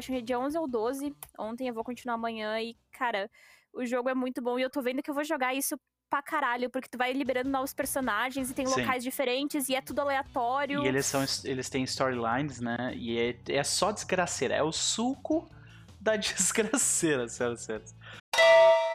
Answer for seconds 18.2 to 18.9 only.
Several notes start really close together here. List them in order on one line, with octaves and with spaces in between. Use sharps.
A#5 E5 D6